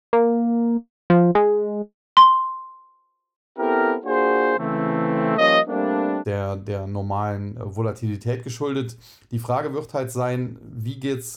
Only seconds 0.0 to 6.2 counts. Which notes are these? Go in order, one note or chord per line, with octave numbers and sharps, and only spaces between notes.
A#3
F3
G#3
C6
B3 C4 E4 G4 A4 A#4
A#3 D4 F4 F#4 G#4 C5
C#3 E3 A3 C4
F3 G3 A#3 C#4 D#5
G3 A3 A#3 C4 D4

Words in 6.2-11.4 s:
der, der normalen äh, Volatilität geschuldet. Die Frage wird halt sein, wie geht es